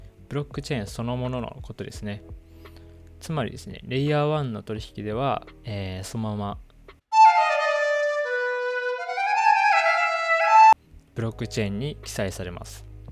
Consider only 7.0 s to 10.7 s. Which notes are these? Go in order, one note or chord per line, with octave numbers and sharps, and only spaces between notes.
A5
F5
D#5
D5
D#5
D5
B4
F5
F#5
G5
G#5
A5
G#5
G5
G#5
E5
F5
E5
G#5
A5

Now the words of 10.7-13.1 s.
ブロックチェーンに記載されます。